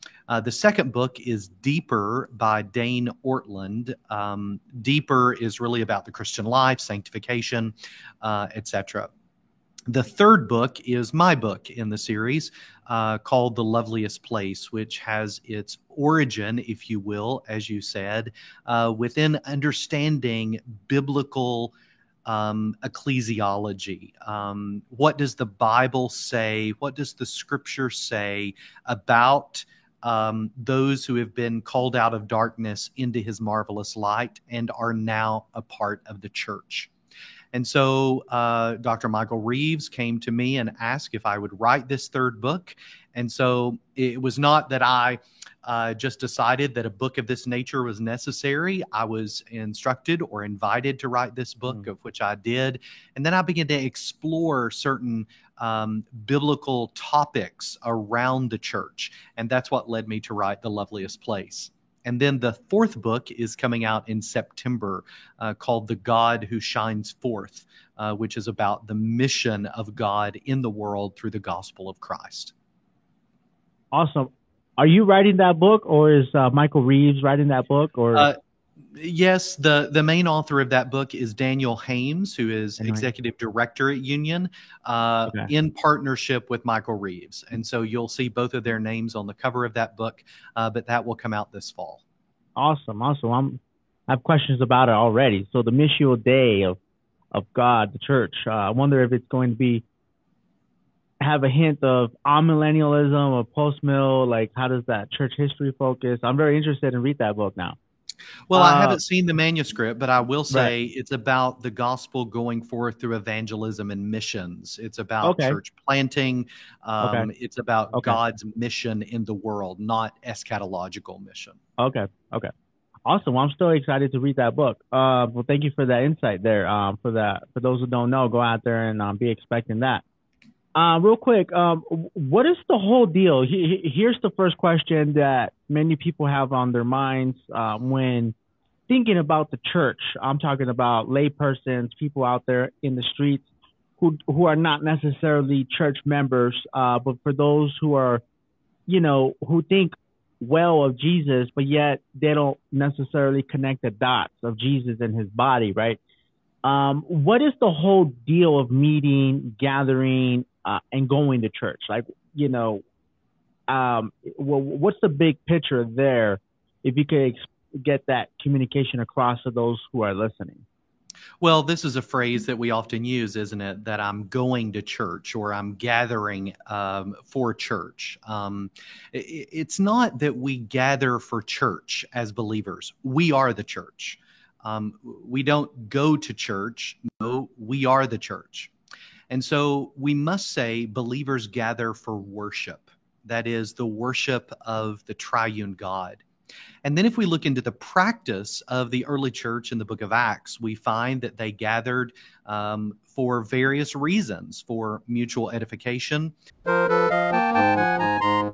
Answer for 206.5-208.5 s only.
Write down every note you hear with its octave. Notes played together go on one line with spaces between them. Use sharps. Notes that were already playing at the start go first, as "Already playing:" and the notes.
F3 A#4 C5
F3 A4 B4
F3 D#5 F5
A#3 G5 A5
G#2 G5 A5
F3 F#5 G#5
G#2 G#5 A#5
G#2 A#5 C6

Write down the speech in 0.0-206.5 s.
Uh, the second book is Deeper by Dane Ortlund. Um, Deeper is really about the Christian life, sanctification, uh, etc. The third book is my book in the series uh, called The Loveliest Place, which has its origin, if you will, as you said, uh, within understanding biblical um, ecclesiology. Um, what does the Bible say? What does the scripture say about? Um, those who have been called out of darkness into his marvelous light and are now a part of the church. And so uh, Dr. Michael Reeves came to me and asked if I would write this third book. And so it was not that I uh, just decided that a book of this nature was necessary. I was instructed or invited to write this book, mm. of which I did. And then I began to explore certain um, biblical topics around the church. And that's what led me to write The Loveliest Place. And then the fourth book is coming out in September uh, called The God Who Shines Forth, uh, which is about the mission of God in the world through the gospel of Christ. Awesome. Are you writing that book or is uh, Michael Reeves writing that book or? Uh, yes, the the main author of that book is Daniel Hames, who is anyway. executive director at Union, uh, okay. in partnership with Michael Reeves. And so you'll see both of their names on the cover of that book, uh, but that will come out this fall. Awesome, awesome. I'm, I have questions about it already. So the Missio Dei of of God, the church. Uh, I wonder if it's going to be have a hint of amillennialism or post mill. Like, how does that church history focus? I'm very interested in read that book now. Well, uh, I haven't seen the manuscript, but I will say right. it's about the gospel going forth through evangelism and missions. It's about okay. church planting. Um, okay. It's about okay. God's mission in the world, not eschatological mission. Okay. Okay. Awesome. Well, I'm still excited to read that book. Uh, well, thank you for that insight there. Um, for that, for those who don't know, go out there and um, be expecting that. Uh, real quick, um, what is the whole deal? Here's the first question that many people have on their minds uh, when thinking about the church. I'm talking about laypersons, people out there in the streets who who are not necessarily church members, uh, but for those who are, you know, who think well of Jesus, but yet they don't necessarily connect the dots of Jesus and his body, right? Um, what is the whole deal of meeting, gathering, uh, and going to church? Like, you know, um, well, what's the big picture there? If you could ex- get that communication across to those who are listening. Well, this is a phrase that we often use, isn't it? That I'm going to church or I'm gathering um, for church. Um, it, it's not that we gather for church as believers, we are the church. Um, we don't go to church, no, we are the church. And so we must say believers gather for worship. That is the worship of the triune God. And then if we look into the practice of the early church in the book of Acts, we find that they gathered um, for various reasons for mutual edification,